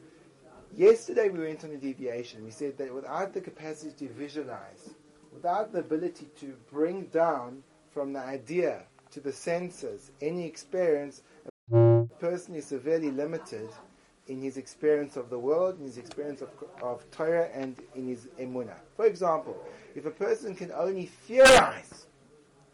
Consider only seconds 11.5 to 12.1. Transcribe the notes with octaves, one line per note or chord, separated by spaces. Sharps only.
A#2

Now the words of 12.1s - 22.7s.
person is severely limited in his experience of the world, in his experience of, of Torah, and in his emunah. For example, if a person can only theorize